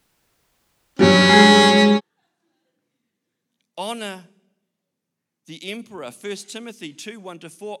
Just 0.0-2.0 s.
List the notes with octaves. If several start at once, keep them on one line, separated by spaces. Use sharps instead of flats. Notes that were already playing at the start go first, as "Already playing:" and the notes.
G2 F#3 G3 C#4
G#3 G#4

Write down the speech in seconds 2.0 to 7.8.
Honor the emperor. 1 Timothy 2 1 to 4.